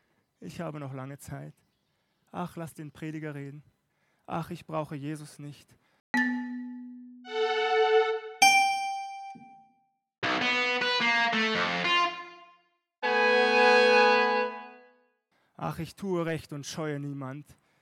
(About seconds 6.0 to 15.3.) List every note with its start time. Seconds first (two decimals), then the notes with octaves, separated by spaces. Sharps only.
6.14 B3 A6
7.23 A4 F#5
8.42 G5
10.23 B1
10.42 B3
10.81 B4
11.00 A#3
11.33 A3
11.55 F2
11.85 F4
13.03 A3 B3 G#5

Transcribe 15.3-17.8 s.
Ach, ich tue recht und scheue niemand.